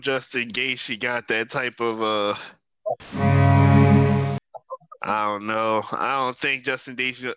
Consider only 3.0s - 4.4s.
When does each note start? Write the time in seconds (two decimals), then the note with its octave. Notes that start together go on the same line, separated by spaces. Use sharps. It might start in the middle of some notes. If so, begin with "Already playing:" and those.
3.12 G2 C#3 G#3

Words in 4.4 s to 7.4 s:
I don't know. I don't think Justin Gaethje.